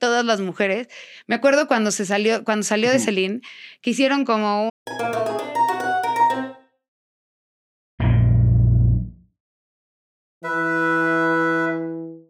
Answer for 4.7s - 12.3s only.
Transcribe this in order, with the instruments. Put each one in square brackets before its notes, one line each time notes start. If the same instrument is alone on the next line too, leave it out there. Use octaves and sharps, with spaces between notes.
[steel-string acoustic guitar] G#5
A#3
A3
G#4
D4
A#5
F#4
F#5
A#4
A#5
C4
[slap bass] A#1 F#2 A#2 D#3
[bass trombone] E3 [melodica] B4 E5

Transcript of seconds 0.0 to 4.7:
todas las mujeres, me acuerdo cuando se salió, cuando salió de Celine, que hicieron como